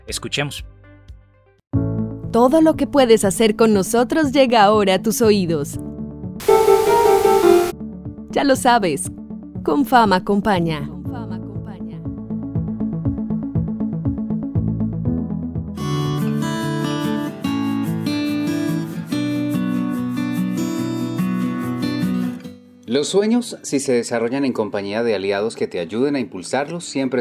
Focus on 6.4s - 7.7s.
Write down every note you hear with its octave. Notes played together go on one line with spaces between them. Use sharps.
G4 A4
G4 A4
G#4 A#4
G4 A4
G4 A4
F4 G4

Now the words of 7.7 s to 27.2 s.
Ya lo sabes, con fama acompaña. Los sueños, si se desarrollan en compañía de aliados que te ayuden a impulsarlos, siempre